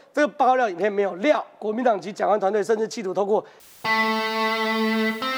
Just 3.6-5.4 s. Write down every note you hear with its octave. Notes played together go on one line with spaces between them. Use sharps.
A3
C4